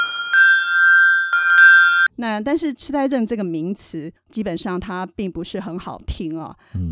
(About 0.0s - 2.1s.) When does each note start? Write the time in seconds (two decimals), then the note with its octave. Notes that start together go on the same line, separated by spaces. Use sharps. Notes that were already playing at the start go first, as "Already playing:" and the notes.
Already playing: F6
0.33 G6
1.33 F6
1.50 F6
1.58 G6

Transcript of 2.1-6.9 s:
那但是痴呆症这个名词，基本上它并不是很好听哦。嗯。